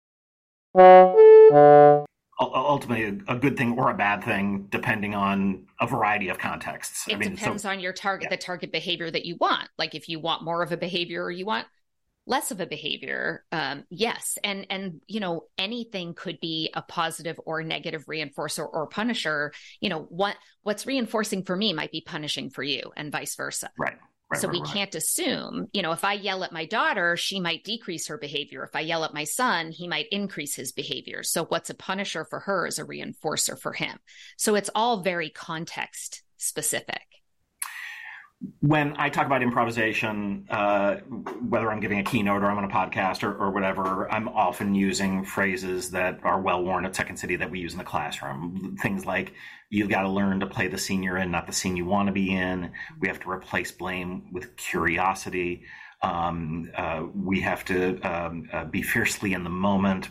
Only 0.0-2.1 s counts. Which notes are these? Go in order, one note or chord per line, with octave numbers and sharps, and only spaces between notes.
F#3
A4
D3